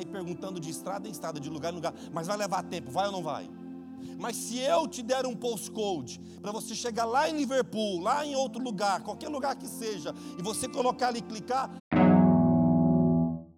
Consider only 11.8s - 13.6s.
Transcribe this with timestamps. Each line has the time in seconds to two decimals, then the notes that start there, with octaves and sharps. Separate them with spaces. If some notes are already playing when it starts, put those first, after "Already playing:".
11.92 E2 G#2 F#3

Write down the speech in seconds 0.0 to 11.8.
perguntando de estrada em estrada, de lugar em lugar, mas vai levar tempo, vai ou não vai? Mas se eu te der um postcode para você chegar lá em Liverpool, lá em outro lugar, qualquer lugar que seja, e você colocar ali e clicar,